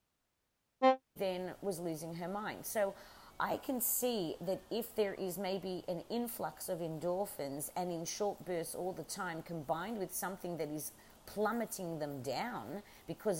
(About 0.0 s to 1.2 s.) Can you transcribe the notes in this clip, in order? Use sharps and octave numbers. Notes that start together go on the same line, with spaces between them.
C4